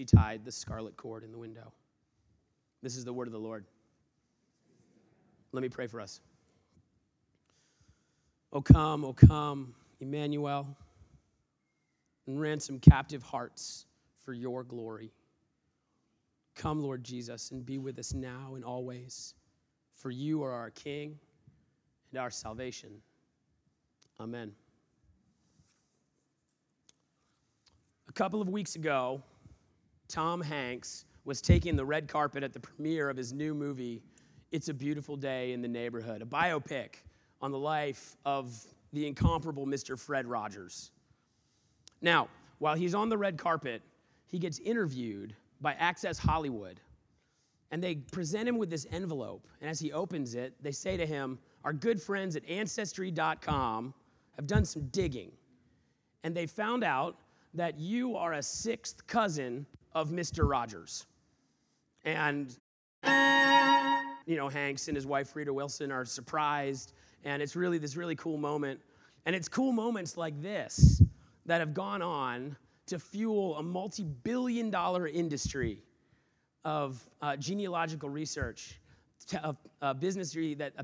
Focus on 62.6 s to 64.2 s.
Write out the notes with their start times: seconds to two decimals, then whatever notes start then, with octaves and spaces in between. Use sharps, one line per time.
63.03 C#4 A#5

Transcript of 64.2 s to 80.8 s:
you know, Hanks and his wife, Rita Wilson, are surprised. And it's really this really cool moment. And it's cool moments like this that have gone on to fuel a multi billion dollar industry of uh, genealogical research, a, business that, a